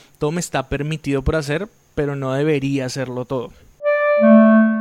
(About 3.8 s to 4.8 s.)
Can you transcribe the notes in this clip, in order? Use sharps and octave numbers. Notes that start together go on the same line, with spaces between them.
D5
A3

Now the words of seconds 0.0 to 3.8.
todo me está permitido por hacer, pero no debería hacerlo todo.